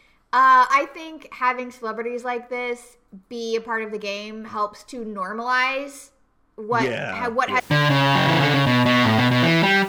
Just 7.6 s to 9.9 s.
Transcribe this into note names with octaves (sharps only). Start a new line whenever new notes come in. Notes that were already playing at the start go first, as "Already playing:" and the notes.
D3
C#3
F#3
E3
D3
C#3
B2
B2
A2
B2
B2
E3
G3